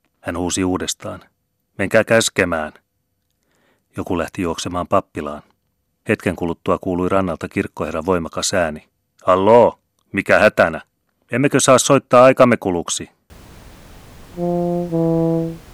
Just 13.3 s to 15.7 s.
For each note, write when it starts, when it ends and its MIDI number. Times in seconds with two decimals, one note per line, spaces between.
14.36 14.85 53
14.92 15.54 52